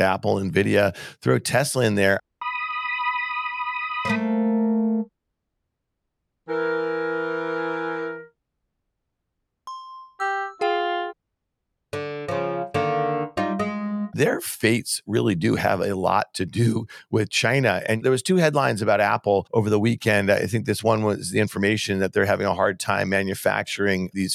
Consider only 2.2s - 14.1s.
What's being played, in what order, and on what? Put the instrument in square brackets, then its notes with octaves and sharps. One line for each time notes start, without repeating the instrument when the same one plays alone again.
[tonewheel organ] B5 D#6
[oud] A3 A#3 C5
[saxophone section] E3 A#4
[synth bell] C6
[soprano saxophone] G4 [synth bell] E6
[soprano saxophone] F4 [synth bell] G#4 G5
[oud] D3
C#3 F3
D3 D#3 A#3
G3 D#4 F4
G#3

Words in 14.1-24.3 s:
Their fates really do have a lot to do with China. And there was two headlines about Apple over the weekend. I think this one was the information that they're having a hard time manufacturing these